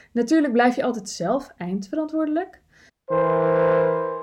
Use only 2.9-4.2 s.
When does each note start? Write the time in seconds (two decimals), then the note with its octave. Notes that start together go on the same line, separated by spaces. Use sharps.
3.10 E3 A#4 C5